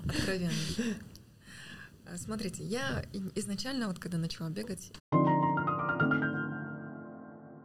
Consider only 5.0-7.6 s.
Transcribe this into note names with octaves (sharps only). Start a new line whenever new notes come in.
D3 F3 C4 D#4 C6
A#5
A#5
F6
D#6
D6
F6
D3 A3 C4 D#4 F6
F6
G6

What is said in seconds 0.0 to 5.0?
откровенным. А, Смотрите, я изначально, вот когда начала бегать,